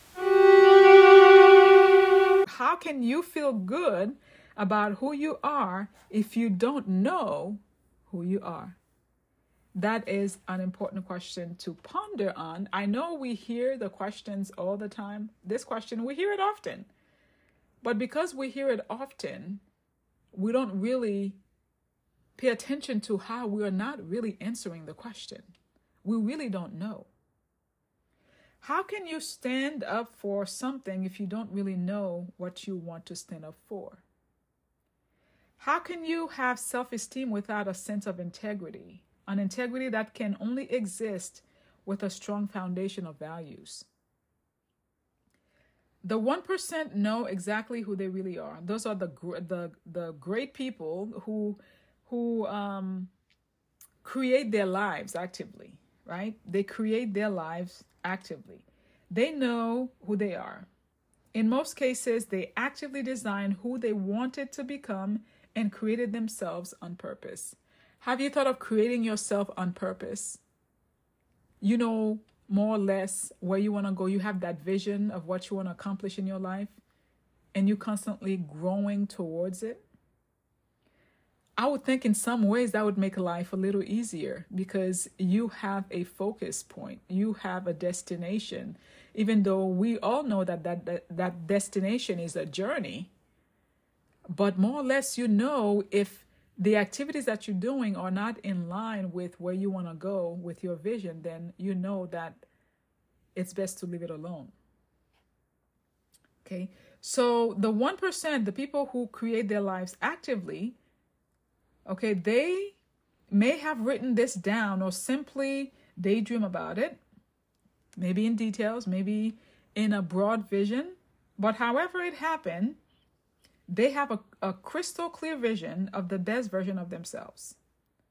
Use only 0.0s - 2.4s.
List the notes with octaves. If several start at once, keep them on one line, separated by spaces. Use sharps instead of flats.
F#4 G4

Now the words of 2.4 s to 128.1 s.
How can you feel good about who you are if you don't know who you are? That is an important question to ponder on. I know we hear the questions all the time. This question, we hear it often. But because we hear it often, we don't really pay attention to how we are not really answering the question. We really don't know. How can you stand up for something if you don't really know what you want to stand up for? How can you have self esteem without a sense of integrity? An integrity that can only exist with a strong foundation of values. The 1% know exactly who they really are. Those are the the the great people who who um create their lives actively, right? They create their lives actively. They know who they are. In most cases, they actively design who they wanted to become and created themselves on purpose. Have you thought of creating yourself on purpose? You know more or less where you want to go. You have that vision of what you want to accomplish in your life, and you're constantly growing towards it. I would think in some ways that would make life a little easier because you have a focus point, you have a destination. Even though we all know that that, that, that destination is a journey, but more or less you know if the activities that you're doing are not in line with where you want to go with your vision, then you know that it's best to leave it alone. Okay, so the 1%, the people who create their lives actively, Okay, they may have written this down or simply daydream about it, maybe in details, maybe in a broad vision. But however it happened, they have a, a crystal clear vision of the best version of themselves.